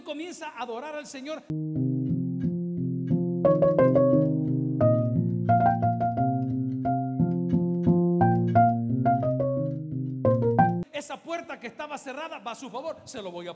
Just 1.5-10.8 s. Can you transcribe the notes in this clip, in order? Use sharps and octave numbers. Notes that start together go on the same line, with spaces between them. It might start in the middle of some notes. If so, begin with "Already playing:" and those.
Already playing: D#3
C3
F3
F3
C3
F3
D#3 C#5
C#5
C3 C5
C#5
D#3
C3
A#2 D#5
F3
A#2 F5
F5
G5
A#2 F5
F5
C3 F5
C3
C3 F5
F3
F3
F3
A#2 G5
A#2 F5
C3
F5
C3 D#5
C#5
D#3
C3
A#2 C5
A#4
F3 G5